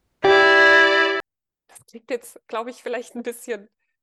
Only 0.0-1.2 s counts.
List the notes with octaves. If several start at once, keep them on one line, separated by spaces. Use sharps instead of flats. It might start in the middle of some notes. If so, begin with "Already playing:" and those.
E4 G4 D5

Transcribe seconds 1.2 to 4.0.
das klingt jetzt, glaube ich, vielleicht ein bisschen,